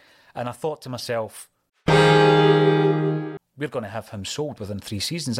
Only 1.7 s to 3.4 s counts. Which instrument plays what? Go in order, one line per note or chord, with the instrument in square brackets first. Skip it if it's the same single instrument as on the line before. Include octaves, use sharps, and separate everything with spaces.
[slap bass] D#3 [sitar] F3 G3 D#4 [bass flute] G4 [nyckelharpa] G#4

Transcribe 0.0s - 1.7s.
and I thought to myself,